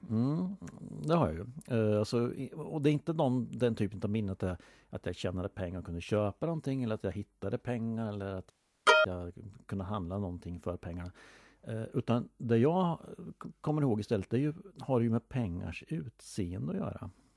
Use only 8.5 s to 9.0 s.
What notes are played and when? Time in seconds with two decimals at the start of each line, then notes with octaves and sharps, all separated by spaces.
8.87 A#4 D#5 F6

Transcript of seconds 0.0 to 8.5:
Mm, det har jag ju. Eh, alltså, och det är inte någon, den typen av minne att jag, att jag tjänade pengar och kunde köpa någonting eller att jag hittade pengar eller att